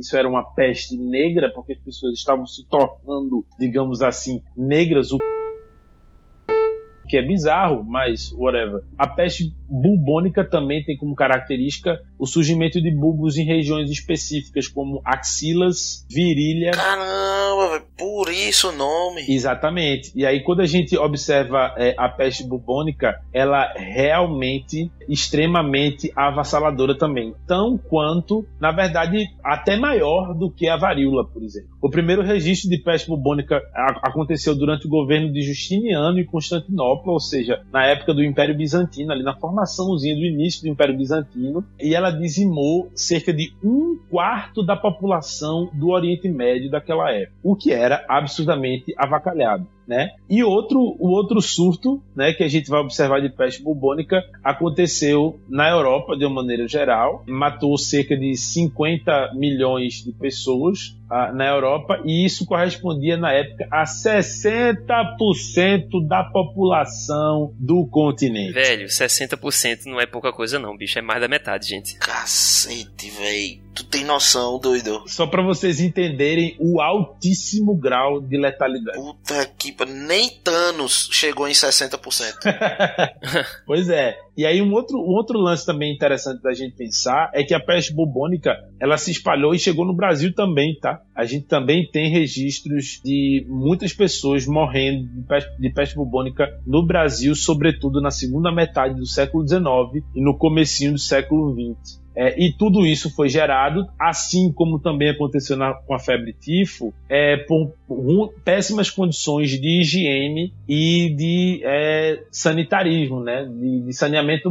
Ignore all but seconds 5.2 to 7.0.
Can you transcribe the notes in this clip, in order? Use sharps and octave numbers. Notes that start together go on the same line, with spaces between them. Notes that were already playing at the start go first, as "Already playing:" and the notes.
Already playing: A4
A4